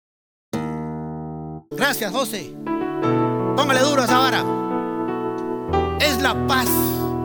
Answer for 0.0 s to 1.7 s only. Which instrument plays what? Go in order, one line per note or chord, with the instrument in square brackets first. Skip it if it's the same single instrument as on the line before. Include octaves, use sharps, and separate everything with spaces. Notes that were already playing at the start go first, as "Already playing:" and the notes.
[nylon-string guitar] D#2